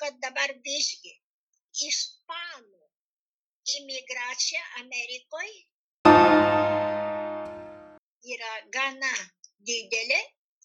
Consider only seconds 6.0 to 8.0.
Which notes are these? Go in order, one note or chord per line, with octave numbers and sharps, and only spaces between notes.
G#2 D#4 F4 A5 D#6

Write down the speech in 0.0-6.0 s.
kad dabar visgi ispanų imigracija Amerikoje